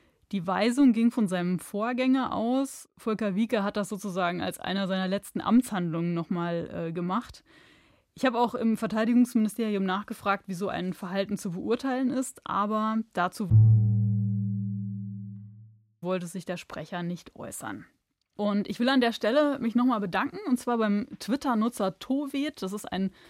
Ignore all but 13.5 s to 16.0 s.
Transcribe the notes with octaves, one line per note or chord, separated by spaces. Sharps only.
A2 G3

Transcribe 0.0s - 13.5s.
die Weisung ging von seinem Vorgänger aus. Volker Wieke hat das sozusagen als einer seiner letzten Amtshandlungen nochmal äh, gemacht. Ich habe auch im Verteidigungsministerium nachgefragt, wie so ein Verhalten zu beurteilen ist, aber dazu